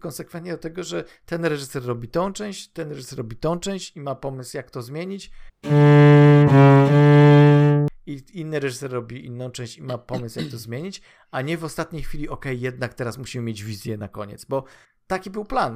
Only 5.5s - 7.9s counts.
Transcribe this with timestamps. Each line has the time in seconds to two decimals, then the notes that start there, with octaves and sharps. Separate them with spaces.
5.67 D3
6.50 C#3
6.91 D3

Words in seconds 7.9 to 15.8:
i inny reżyser robi inną część i ma pomysł, jak to zmienić, a nie w ostatniej chwili, ok, jednak teraz musimy mieć wizję na koniec, bo taki był plan.